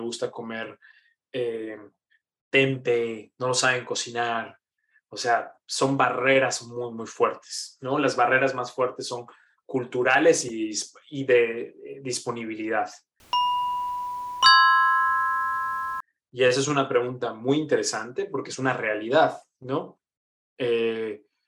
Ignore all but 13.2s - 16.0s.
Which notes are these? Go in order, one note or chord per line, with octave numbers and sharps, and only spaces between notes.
B5
C6 E6 G#6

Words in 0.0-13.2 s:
gusta comer eh, tempe, no lo saben cocinar. O sea, son barreras muy, muy fuertes, ¿no? Las barreras más fuertes son culturales y, de, disponibilidad.